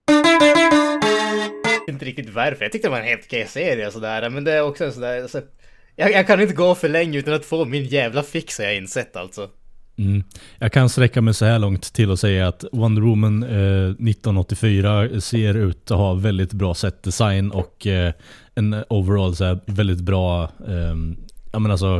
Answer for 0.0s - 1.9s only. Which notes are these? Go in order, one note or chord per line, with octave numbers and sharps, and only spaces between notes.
D4
E4
D4
E4
D4
G#3
A3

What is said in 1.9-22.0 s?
inte riktigt varför, jag tyckte det var en helt okej serie och sådär. Men det är också en sådär, alltså, jag, jag, kan inte gå för länge utan att få min jävla fix har jag insett alltså. Mm. Jag kan sträcka mig så här långt till att säga att Wonder Woman eh, 1984 ser ut att ha väldigt bra set design och eh, en overall så här, väldigt bra eh, ja, men alltså,